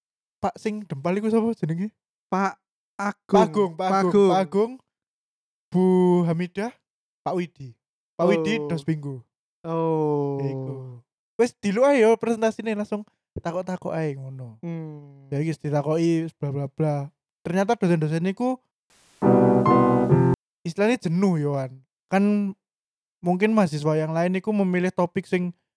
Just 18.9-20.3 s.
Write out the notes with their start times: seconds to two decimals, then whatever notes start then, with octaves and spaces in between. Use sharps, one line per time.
19.22 C2 B2 G3 B3
19.66 C2 B2 G3 B3 C6
20.09 C3 F3